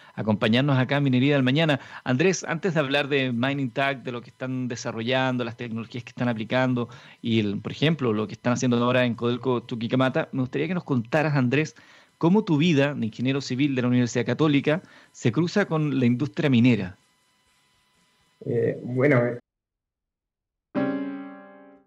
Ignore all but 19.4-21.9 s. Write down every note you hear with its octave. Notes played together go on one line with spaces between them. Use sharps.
C#3 G3 C4 C#4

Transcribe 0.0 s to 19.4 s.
acompañarnos acá en Minería del Mañana. Andrés, antes de hablar de Mining Tag, de lo que están desarrollando, las tecnologías que están aplicando y, por ejemplo, lo que están haciendo ahora en Codelco Chuquicamata, me gustaría que nos contaras, Andrés, cómo tu vida de ingeniero civil de la Universidad Católica se cruza con la industria minera. Eh, bueno,